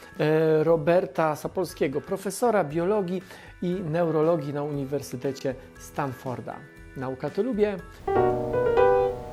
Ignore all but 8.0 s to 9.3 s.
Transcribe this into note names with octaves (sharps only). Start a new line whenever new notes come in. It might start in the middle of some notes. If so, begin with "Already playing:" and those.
G4
B2 A#3 D4 F#4 A#4
B4
A#4
G4 B4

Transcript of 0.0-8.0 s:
e, Roberta Sapolskiego, profesora biologii i neurologii na Uniwersytecie Stanforda. Nauka to lubię